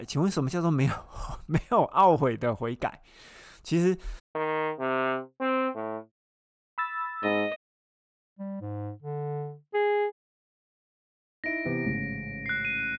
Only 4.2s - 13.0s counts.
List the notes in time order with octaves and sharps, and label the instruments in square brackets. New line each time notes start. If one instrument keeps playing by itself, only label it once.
[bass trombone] D#3
C3
C4
A2
[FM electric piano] B5 E6 A6
[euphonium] G#2 [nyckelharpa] D#5
[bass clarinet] G3
G#2
D3
G#4
[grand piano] D#4 E4 [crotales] A#6 D7
[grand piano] C3 E3 B3
A1 G#2 C#3
[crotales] F#6 C7
D#7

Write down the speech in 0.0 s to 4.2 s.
请问什么叫做没有没有懊悔的悔改？其实，